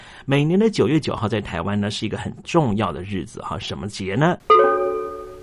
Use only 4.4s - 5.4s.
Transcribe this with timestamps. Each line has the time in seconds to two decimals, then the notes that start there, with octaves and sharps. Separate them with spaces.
4.50 A4
4.54 F#4
4.59 C#5
4.64 D4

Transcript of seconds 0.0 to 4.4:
每年的九月九号在台湾呢是一个很重要的日子哈，什么节呢？